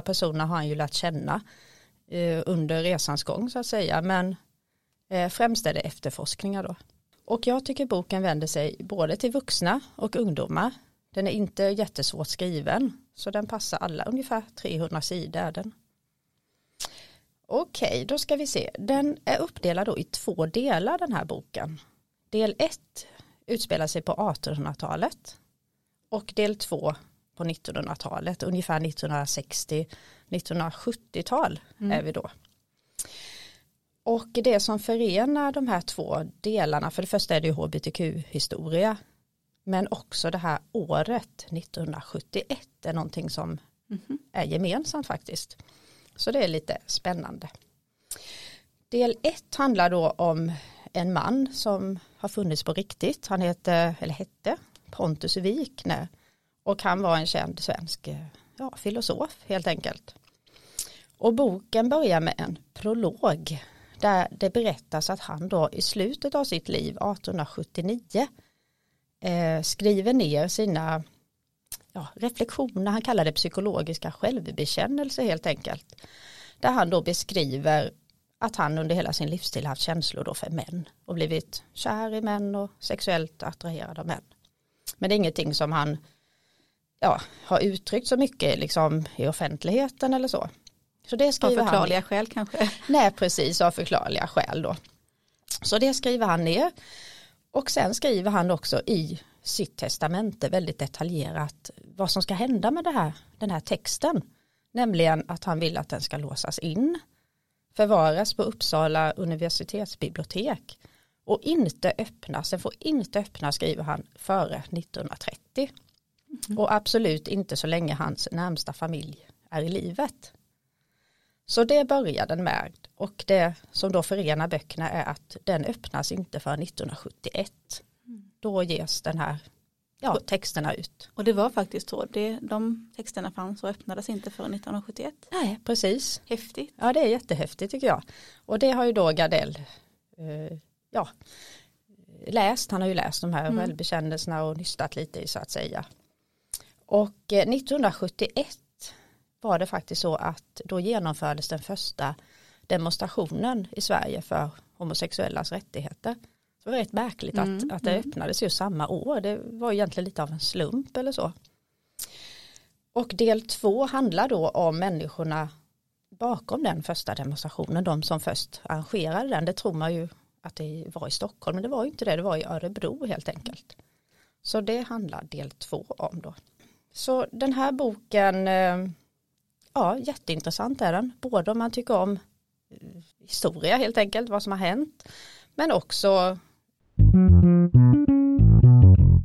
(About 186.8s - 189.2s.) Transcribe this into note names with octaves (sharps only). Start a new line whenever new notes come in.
G#1
F#3
F2
F3
B2
D4
C#4
A1
B2
F#2
F1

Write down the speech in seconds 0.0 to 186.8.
personer har han ju lärt känna eh, under resans gång så att säga. Men eh, främst är det efterforskningar då. Och jag tycker boken vänder sig både till vuxna och ungdomar. Den är inte jättesvårt skriven så den passar alla, ungefär 300 sidor är den. Okej, då ska vi se. Den är uppdelad då i två delar den här boken. Del 1 utspelar sig på 1800-talet och del 2 på 1900-talet, ungefär 1960-1970-tal är vi då. Och det som förenar de här två delarna, för det första är det ju hbtq-historia, men också det här året 1971 är någonting som är gemensamt faktiskt. Så det är lite spännande. Del 1 handlar då om en man som har funnits på riktigt. Han heter, eller hette Pontus Wikner och han var en känd svensk eh, ja, filosof helt enkelt. Och boken börjar med en prolog där det berättas att han då i slutet av sitt liv 1879 eh, skriver ner sina ja, reflektioner, han kallar det psykologiska självbekännelse helt enkelt. Där han då beskriver att han under hela sin livsstil haft känslor då för män och blivit kär i män och sexuellt attraherad av män. Men det är ingenting som han ja, har uttryckt så mycket liksom, i offentligheten eller så. Så det Av skriver han förklarliga skäl kanske. Nej, precis av förklarliga skäl då. Så det skriver han ner. Och sen skriver han också i sitt testamente väldigt detaljerat vad som ska hända med här, den här texten. Nämligen att han vill att den ska låsas in, förvaras på Uppsala universitetsbibliotek och inte öppnas, den får inte öppnas skriver han före 1930. Och absolut inte så länge hans närmsta familj är i livet. Så det börjar den med och det som då förenar böckerna är att den öppnas inte för 1971. Då ges den här ja, texterna ut. Och det var faktiskt så. Det, de texterna fanns och öppnades inte förrän 1971. Nej, precis. Häftigt. Ja, det är jättehäftigt tycker jag. Och det har ju då Gardell eh, ja, läst. Han har ju läst de här Mm. självbekännelserna och nystat lite i så att säga. Och eh, 1971 var det faktiskt så att då genomfördes den första demonstrationen i Sverige för homosexuellas rättigheter. Det var rätt märkligt att, mm. att det mm. öppnades just samma år. Det var egentligen lite av en slump eller så. Och del två handlar då om människorna bakom den första demonstrationen, de som först arrangerade den. Det tror man ju att det var i Stockholm, men det var ju inte det, det var i Örebro helt enkelt. Så det handlar del två om då. Så den här boken, eh, ja jätteintressant är den, både om man tycker om eh, historia helt enkelt, vad som har hänt, men också